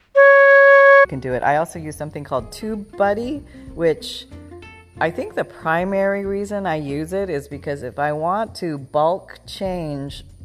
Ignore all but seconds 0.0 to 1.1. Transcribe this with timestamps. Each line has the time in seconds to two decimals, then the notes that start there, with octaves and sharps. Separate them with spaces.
0.16 C#5